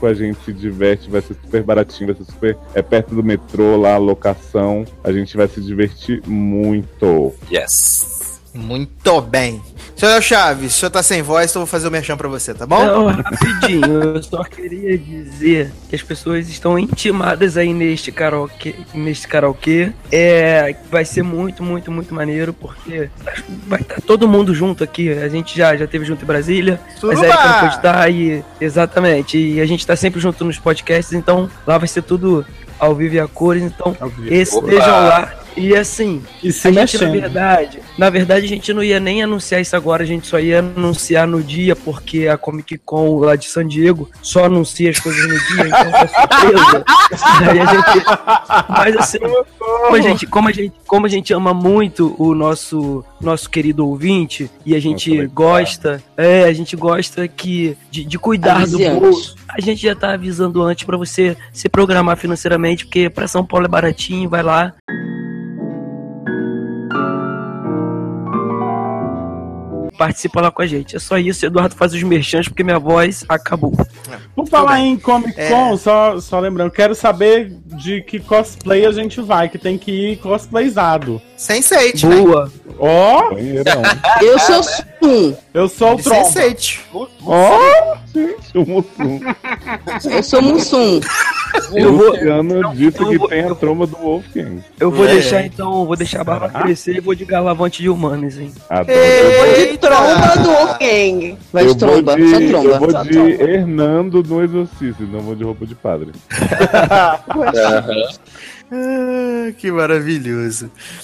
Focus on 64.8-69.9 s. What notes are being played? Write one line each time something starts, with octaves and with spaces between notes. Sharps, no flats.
C#3 F3 A#3 G#6 A#6
C#3 E3 A3 D4
B2 F#3 A#3 D#4 F#6 G#6
F6
C#3 F#3 A3 C#4 D6 E6
A#2 F3 A#3 D#4
C#6
A#2 G3 A#3 C6 D6
B5 C#6
F#5
F5 G5
G5
E5 F#5
F2 C3 E3
D#3 G3 B3 E4 E5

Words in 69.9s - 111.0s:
participa lá com a gente. É só isso, Eduardo faz os merchans, porque minha voz acabou. Por falar em Comic Con, só, só lembrando, quero saber de que cosplay a gente vai, que tem que ir cosplayzado. Sense8, né? Boa! Ó, Banheirão. Eu sou um. eu sou o Tromba. Sense8. Ó, gente, o Mussum. Eu sou Mussum. Eu vou, Luciano disse eu que vou- tem a troma do Wolfgang. eu vou É. deixar então, vou deixar a barba crescer e vou de galavante de humanos, hein? Adoro. Ei. De tromba do Wolfgang. Vai de eu vou tromba, de, só Eu tromba. vou Só de tromba. Hernando no Exorcista, não vou de roupa de padre. Ah, que maravilhoso.